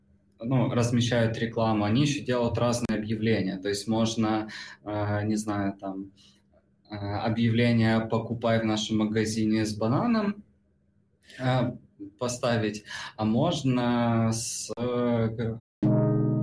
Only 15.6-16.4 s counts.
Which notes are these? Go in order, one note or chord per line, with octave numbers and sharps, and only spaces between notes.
B2 D3 G#3 D#4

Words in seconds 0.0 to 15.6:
размещают рекламу, они еще делают разные объявления. То есть можно, э, не знаю, там, э, объявление «покупай в нашем магазине с бананом», поставить, а можно с